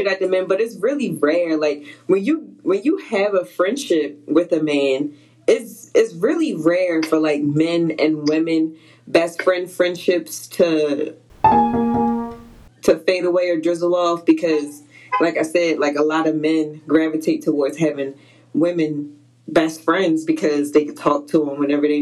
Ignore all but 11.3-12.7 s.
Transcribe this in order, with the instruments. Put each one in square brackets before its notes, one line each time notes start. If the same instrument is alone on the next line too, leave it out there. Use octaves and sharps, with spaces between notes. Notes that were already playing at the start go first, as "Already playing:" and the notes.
[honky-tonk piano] A5
A#3 G#5
A#3
A#3